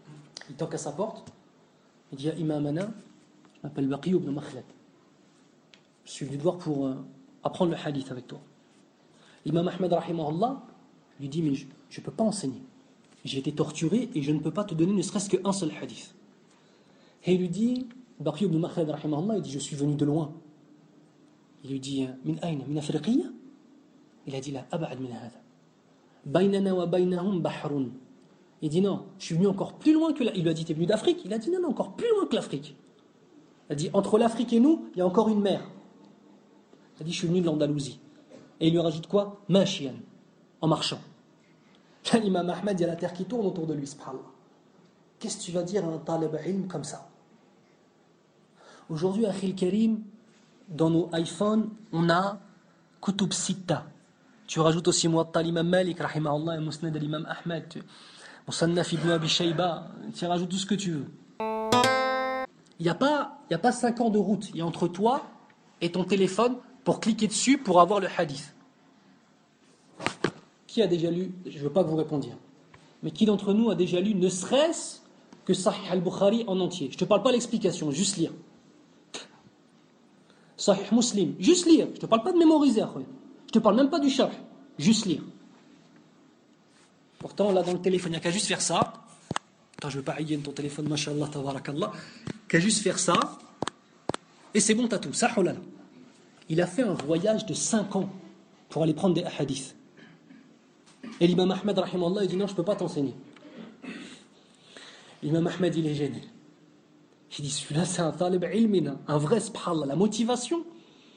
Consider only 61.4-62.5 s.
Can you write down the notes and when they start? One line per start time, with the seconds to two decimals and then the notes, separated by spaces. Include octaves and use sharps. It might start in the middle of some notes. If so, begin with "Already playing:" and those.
Already playing: A3
61.72 B3
61.84 C4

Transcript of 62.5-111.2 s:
Il n'y a, pas, a pas 5 ans de route. Il y a entre toi et ton téléphone pour cliquer dessus pour avoir le hadith. Qui a déjà lu Je ne veux pas que vous répondiez. Mais qui d'entre nous a déjà lu ne serait-ce que Sahih al-Bukhari en entier? Je ne te parle pas l'explication, juste lire. Sahih Muslim, juste lire. Je ne te parle pas de mémoriser. Je ne te parle même pas du char. Juste lire. Pourtant, là, dans le téléphone, il n'y a qu'à juste faire ça. Je ne veux pas haïr ton téléphone, mashallah, tabarakallah. Qu'à juste faire ça. Et c'est bon, t'as tout. Il a fait un voyage de 5 ans pour aller prendre des hadiths. Et l'imam Ahmed, il dit non, je ne peux pas t'enseigner. L'imam Ahmed, il est gêné. Il dit celui-là, c'est un talib ilmina, un vrai subhanallah. La motivation.